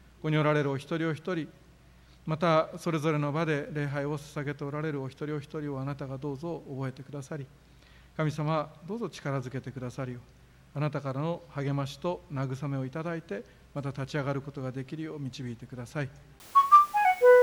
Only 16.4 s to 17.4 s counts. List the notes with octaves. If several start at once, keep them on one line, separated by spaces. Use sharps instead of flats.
C#6
D6
G#5
F#5
B4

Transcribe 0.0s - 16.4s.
ここにおられるお一人お一人またそれぞれの場で礼拝を捧げておられるお一人お一人をあなたがどうぞ覚えてくださり神様どうぞ力づけてくださるようあなたからの励ましと慰めをいただいてまた立ち上がることができるよう導いてください。